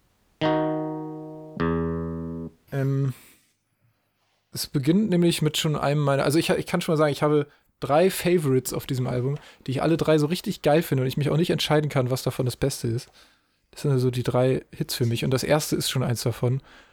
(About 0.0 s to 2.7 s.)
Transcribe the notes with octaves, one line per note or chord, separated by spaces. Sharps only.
D#3 D#4 F#4
E2